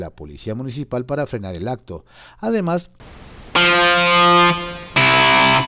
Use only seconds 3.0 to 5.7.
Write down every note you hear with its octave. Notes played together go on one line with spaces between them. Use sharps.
F3
C3 E4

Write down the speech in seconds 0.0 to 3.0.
la Policía Municipal para frenar el acto, además